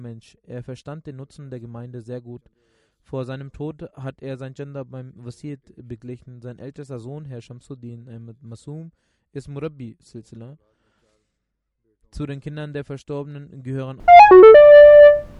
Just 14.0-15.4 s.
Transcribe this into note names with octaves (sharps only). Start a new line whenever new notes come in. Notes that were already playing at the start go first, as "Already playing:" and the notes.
F5
G#5
F#4
A4
D5